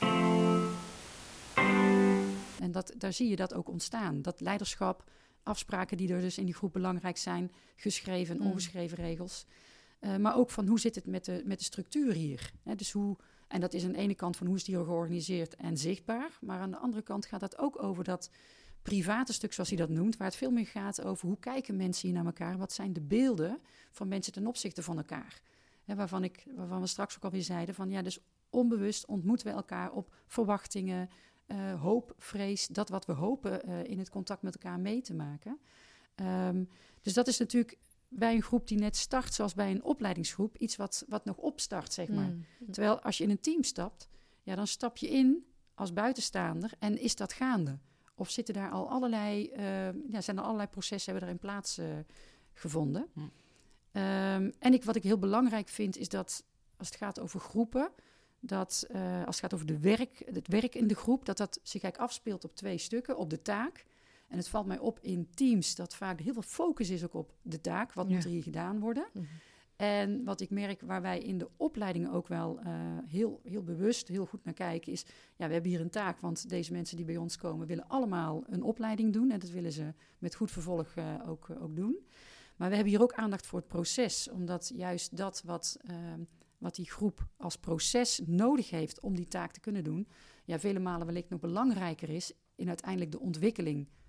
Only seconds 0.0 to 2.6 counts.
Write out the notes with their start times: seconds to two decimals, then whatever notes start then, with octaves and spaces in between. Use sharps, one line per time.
0.02 F3 A3 C4
1.58 G3 B3 D4 G4 C5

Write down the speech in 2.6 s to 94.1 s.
En dat, daar zie je dat ook ontstaan. Dat leiderschap, afspraken die er dus in die groep belangrijk zijn, geschreven en mm. ongeschreven regels. Uh, maar ook van hoe zit het met de, met de structuur hier? He, dus hoe, en dat is aan de ene kant van hoe is die georganiseerd en zichtbaar. Maar aan de andere kant gaat dat ook over dat private stuk, zoals hij dat noemt, waar het veel meer gaat over hoe kijken mensen hier naar elkaar? Wat zijn de beelden van mensen ten opzichte van elkaar? He, waarvan, ik, waarvan we straks ook alweer zeiden van ja, dus onbewust ontmoeten we elkaar op verwachtingen, uh, hoop, vrees, dat wat we hopen uh, in het contact met elkaar mee te maken. Um, dus dat is natuurlijk bij een groep die net start, zoals bij een opleidingsgroep, iets wat, wat nog opstart, zeg maar. Mm. Terwijl als je in een team stapt, ja, dan stap je in als buitenstaander en is dat gaande? Of zitten daar al allerlei, uh, ja, zijn er allerlei processen hebben erin plaats gevonden? Mm. Um, en ik, wat ik heel belangrijk vind, is dat als het gaat over groepen, dat uh, als het gaat over de werk, het werk in de groep, dat dat zich eigenlijk afspeelt op twee stukken. Op de taak. En het valt mij op in teams dat vaak heel veel focus is ook op de taak. Wat ja. moet er hier gedaan worden? Mm -hmm. En wat ik merk, waar wij in de opleidingen ook wel uh, heel, heel bewust, heel goed naar kijken, is: ja, we hebben hier een taak, want deze mensen die bij ons komen willen allemaal een opleiding doen. En dat willen ze met goed vervolg uh, ook, ook doen. Maar we hebben hier ook aandacht voor het proces, omdat juist dat wat wat die groep als proces nodig heeft om die taak te kunnen doen, ja, vele malen wellicht nog belangrijker is in uiteindelijk de ontwikkeling